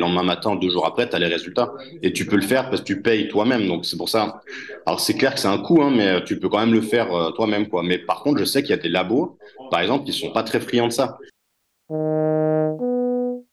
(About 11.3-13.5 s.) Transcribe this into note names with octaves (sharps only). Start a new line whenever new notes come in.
D#3
B3